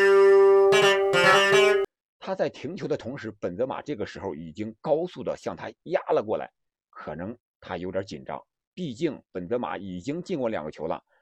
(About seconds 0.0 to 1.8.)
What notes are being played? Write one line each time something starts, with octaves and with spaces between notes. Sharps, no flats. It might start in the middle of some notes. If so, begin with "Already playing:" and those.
Already playing: G3
G#3
G3
F3
F#3
G3
G#3